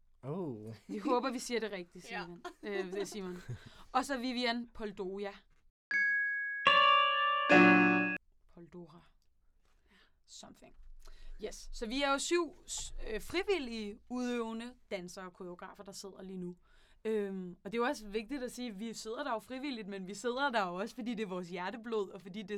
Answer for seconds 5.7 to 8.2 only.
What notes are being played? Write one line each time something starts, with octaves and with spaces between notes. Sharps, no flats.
G#6 C#7
C#5 D5 F7
A#2 F#3 D4 G#6 D#7 E7